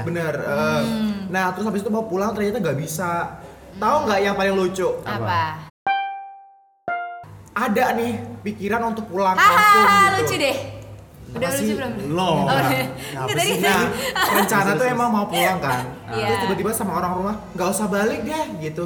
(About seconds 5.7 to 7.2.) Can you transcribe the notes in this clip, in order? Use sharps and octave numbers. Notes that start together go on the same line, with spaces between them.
G5
F5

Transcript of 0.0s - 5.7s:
bener, bener. eh, nah terus habis itu mau pulang ternyata nggak bisa. Tahu nggak yang paling lucu? Apa?